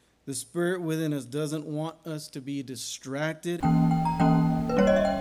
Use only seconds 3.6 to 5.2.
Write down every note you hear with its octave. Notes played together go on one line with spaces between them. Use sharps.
E3 A#3 C#4 G5
G5
A#5
E3 A#3 C#4 G5
B4
G3 C#4 C#5
D#5
E5
G5